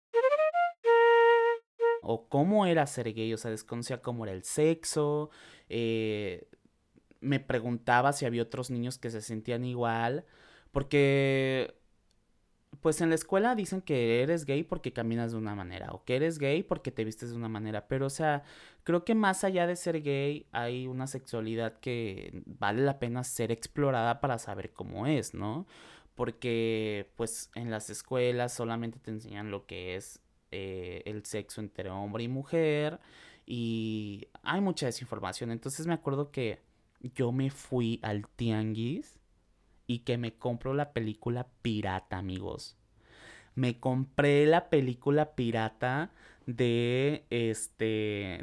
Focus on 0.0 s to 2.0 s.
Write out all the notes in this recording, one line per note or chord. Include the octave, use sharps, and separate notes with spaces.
A#4
C5
D5
D#5
F5
A#4
A#4